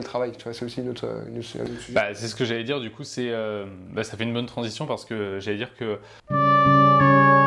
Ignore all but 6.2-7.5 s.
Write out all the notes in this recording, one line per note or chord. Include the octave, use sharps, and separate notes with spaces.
C#3 G3 C#4 D5
C#3 G3 C#4
C#3 G3 C#4 C#5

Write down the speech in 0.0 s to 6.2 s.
travail. Tu vois, c'est aussi notre, sujet. Bah, c'est ce que j'allais dire. Du coup, c'est, euh, bah, ça fait une bonne transition parce que j'allais dire que